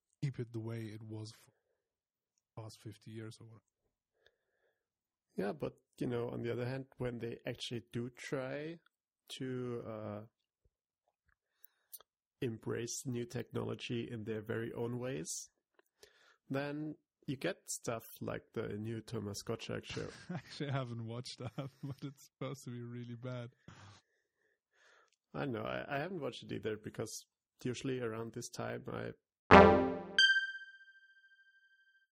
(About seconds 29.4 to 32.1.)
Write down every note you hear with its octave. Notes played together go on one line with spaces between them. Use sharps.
G#1 F2 G3
G6